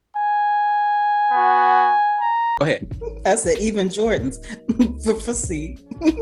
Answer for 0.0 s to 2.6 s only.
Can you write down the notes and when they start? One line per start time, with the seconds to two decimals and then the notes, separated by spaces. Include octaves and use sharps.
0.13 G#5
1.31 B3 F#4
2.20 A#5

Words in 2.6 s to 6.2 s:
Go ahead. I said even Jordans. For proceed.